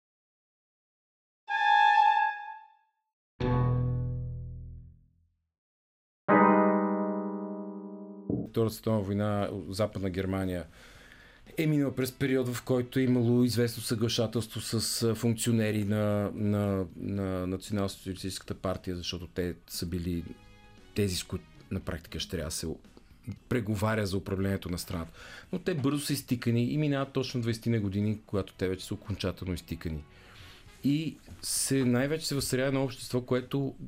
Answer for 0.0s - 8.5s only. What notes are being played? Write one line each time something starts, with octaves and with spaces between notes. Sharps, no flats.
G#5 A5
E1 B2
G3 G#3 D#4 B4